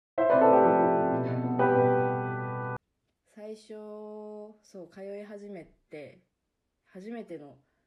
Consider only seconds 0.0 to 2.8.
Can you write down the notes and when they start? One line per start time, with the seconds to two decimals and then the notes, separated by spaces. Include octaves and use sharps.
0.18 E4 C5 E5
0.30 C3 B4 D5
0.41 A4
0.48 A3 G4
0.64 F3 A4
0.81 E4
0.96 C3
1.12 B2
1.27 B2
1.44 B3
1.58 G3 G4 B4
1.75 B2